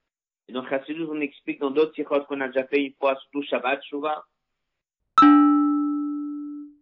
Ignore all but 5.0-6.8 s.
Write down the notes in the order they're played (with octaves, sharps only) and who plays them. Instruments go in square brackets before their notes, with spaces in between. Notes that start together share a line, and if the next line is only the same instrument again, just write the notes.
[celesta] D4 E6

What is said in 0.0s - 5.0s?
et dans Chassidus, on explique dans d'autres tirots qu'on a déjà fait une fois, surtout Shabbat, Tchouva.